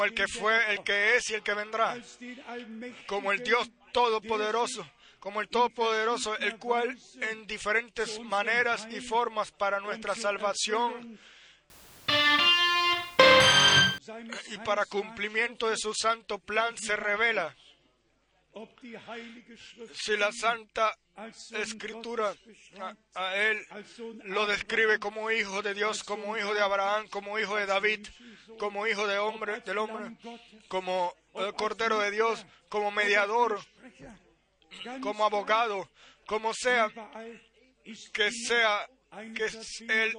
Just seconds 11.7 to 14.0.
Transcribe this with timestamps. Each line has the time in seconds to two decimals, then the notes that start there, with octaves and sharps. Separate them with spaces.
12.10 D4 D5
12.40 F4
13.19 G2 E3 C5
13.40 F#2 C#3 G6